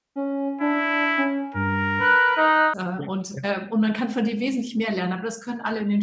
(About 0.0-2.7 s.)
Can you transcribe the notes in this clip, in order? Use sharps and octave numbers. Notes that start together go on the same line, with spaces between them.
C#4
D4 E4
C#4
G2 A#4
B4 F#6
D#4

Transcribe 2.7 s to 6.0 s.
äh, und, äh, und man kann von dir wesentlich mehr lernen, aber das können alle in den